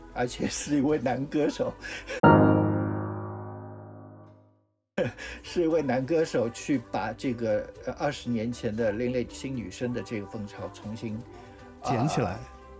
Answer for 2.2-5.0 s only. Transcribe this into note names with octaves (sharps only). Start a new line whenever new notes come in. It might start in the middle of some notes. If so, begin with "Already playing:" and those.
G#1 F2 G#2 A#4 A#5 F6